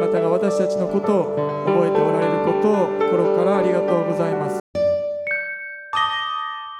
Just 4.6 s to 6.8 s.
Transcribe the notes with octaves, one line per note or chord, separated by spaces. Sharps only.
D5
G6 C#7
A5 D6 D#6 A#6 G7